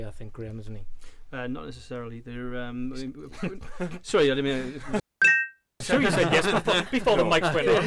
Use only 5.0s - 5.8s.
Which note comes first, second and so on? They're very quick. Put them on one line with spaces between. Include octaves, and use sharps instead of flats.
G6 E7 A#6